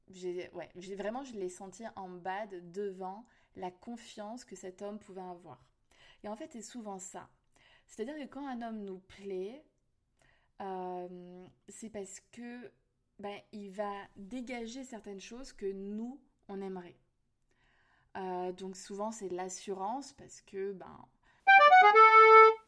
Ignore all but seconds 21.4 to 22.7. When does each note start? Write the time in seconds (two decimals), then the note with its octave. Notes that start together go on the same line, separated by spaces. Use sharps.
21.48 G5
21.60 D5
21.71 F#5
21.83 G#4
21.94 A4